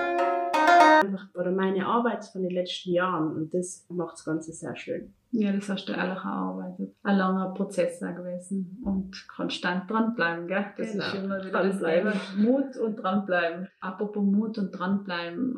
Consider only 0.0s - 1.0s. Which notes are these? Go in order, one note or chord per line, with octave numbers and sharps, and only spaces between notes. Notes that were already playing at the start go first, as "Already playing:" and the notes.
Already playing: C#4 F4
F#3
C#4 D#4
F4
D#4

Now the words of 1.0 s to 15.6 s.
einfach oder meine Arbeit von den letzten Jahren und das macht das Ganze sehr schön. Ja, das hast du ehrlich erarbeitet. Ein langer Prozess gewesen und konstant dranbleiben, gell? Das genau. ist immer wieder dranbleiben. das Mut und dranbleiben. Apropos Mut und dranbleiben.